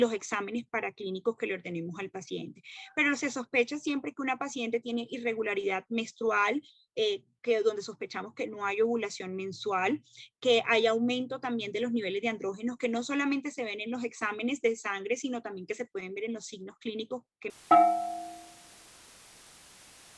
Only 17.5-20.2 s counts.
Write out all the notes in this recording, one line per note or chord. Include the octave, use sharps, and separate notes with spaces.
E4 F5 F#5 G#5 E6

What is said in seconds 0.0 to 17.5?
los exámenes paraclínicos que le ordenemos al paciente. Pero se sospecha siempre que una paciente tiene irregularidad menstrual, eh, que, donde sospechamos que no hay ovulación mensual, que hay aumento también de los niveles de andrógenos, que no solamente se ven en los exámenes de sangre, sino también que se pueden ver en los signos clínicos que